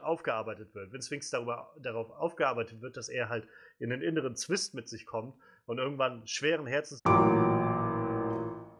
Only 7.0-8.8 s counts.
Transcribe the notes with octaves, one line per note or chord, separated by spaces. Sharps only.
A1 A#2 F#3 D6